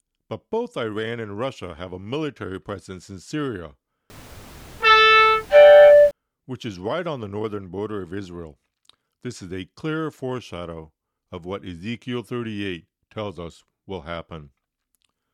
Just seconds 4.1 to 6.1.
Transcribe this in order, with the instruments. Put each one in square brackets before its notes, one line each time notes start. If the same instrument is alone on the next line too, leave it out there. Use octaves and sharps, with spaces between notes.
[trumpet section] A4
[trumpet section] A4 F#5 G5 [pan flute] D5